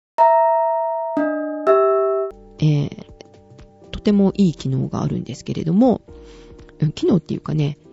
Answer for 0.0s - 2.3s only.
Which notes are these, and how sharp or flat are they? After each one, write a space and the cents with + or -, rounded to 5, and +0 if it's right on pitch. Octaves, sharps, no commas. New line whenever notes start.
E5 +0 A#5 +0
D4 +15 D#5 +0
G4 +0 E5 -20 E6 +0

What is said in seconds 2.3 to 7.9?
えー、とてもいい機能があるんですけれども、機能っていうかね、